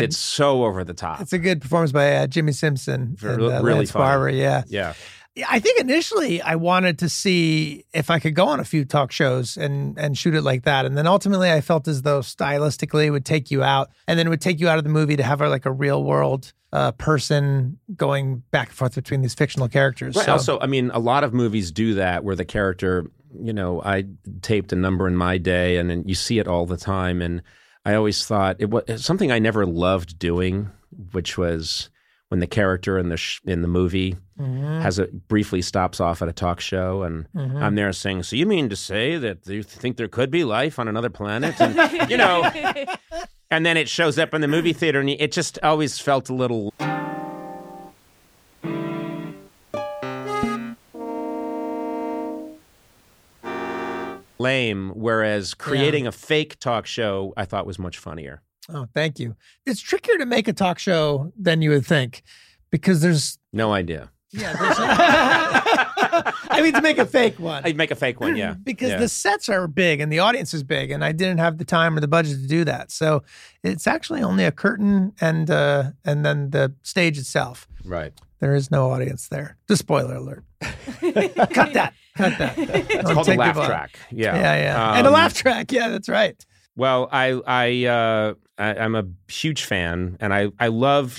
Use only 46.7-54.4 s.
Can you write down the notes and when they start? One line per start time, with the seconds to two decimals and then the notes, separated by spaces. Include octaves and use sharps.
46.79 D#3 F3 G3 C4 D4 D#4
48.64 D3 E3 G3 A3 D#4 E4
49.74 D5 G#5
50.02 C3
50.25 G#4
50.43 A#3
50.96 A#3 C4 D#4
53.44 F#2 A#2 G4